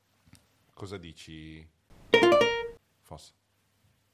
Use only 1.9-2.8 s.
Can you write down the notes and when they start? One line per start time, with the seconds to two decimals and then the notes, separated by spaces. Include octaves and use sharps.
2.14 A#4
2.23 F4
2.32 D5
2.41 A#4